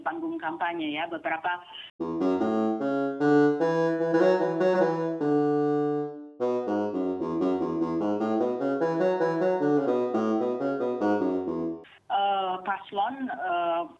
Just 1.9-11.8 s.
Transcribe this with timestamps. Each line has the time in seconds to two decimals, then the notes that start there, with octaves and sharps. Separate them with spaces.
2.00 E2
2.20 F#2
2.40 A2
2.80 C#3
3.20 D3
3.60 E3
4.00 E3
4.14 E3
4.20 F#3
4.40 E3
4.60 F#3
4.74 F#3
4.80 E3
5.21 D3
6.40 B2
6.67 G#2
6.93 F#2
7.20 E2
7.40 F#2
7.60 E2
7.80 E2
8.00 G#2
8.20 A2
8.40 B2
8.60 C#3
8.80 E3
9.00 F#3
9.20 E3
9.40 F#3
9.60 D3
9.78 C#3
9.87 B2
10.14 A2
10.40 B2
10.60 C#3
10.80 B2
11.00 G#2
11.20 F#2
11.47 E2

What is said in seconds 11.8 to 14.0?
uh, paslon uh,